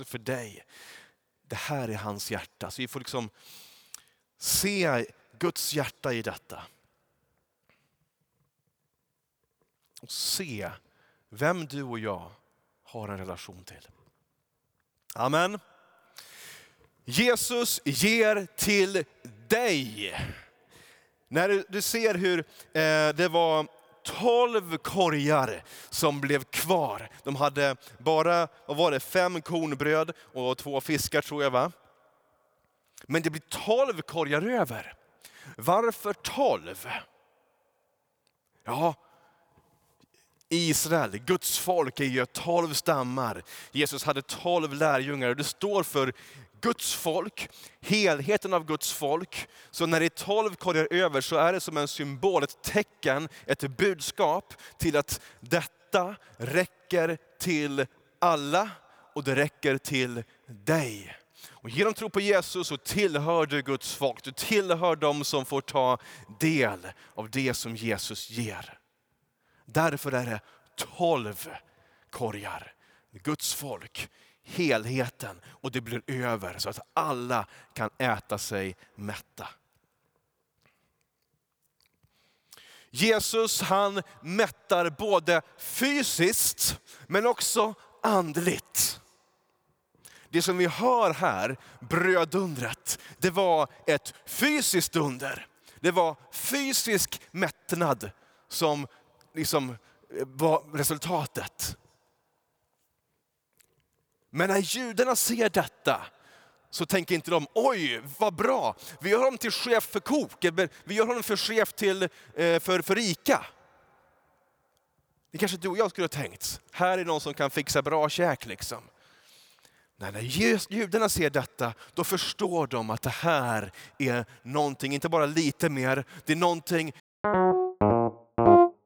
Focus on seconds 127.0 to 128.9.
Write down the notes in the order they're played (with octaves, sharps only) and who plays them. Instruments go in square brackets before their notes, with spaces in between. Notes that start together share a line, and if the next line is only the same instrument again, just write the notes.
[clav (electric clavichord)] G#3
[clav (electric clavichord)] F#3 [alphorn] F#4
[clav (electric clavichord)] G#2
A#2
A#2
[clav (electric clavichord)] G#2 [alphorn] F4